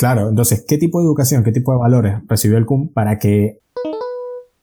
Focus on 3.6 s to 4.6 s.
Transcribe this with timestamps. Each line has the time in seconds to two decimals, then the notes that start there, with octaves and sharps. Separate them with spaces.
3.77 B4
3.85 D#4
3.93 A4
4.01 B4